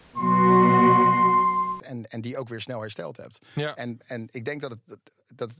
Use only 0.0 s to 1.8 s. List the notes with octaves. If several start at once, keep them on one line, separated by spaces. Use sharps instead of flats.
B2 F#3 F#4 C6